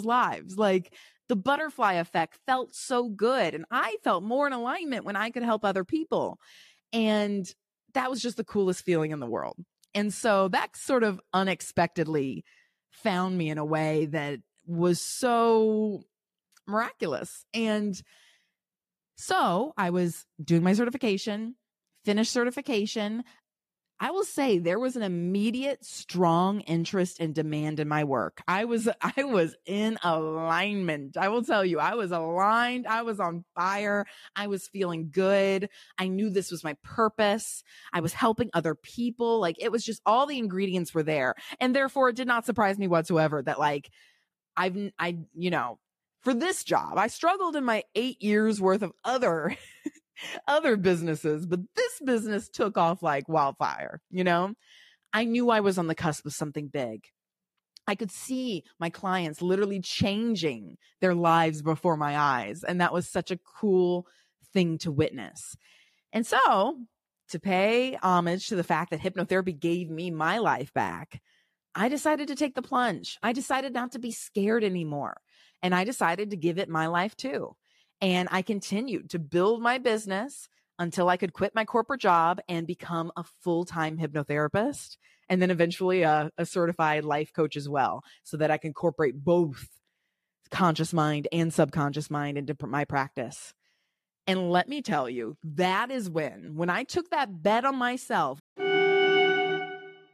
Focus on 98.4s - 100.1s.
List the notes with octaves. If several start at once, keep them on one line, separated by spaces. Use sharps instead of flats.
G4 F#5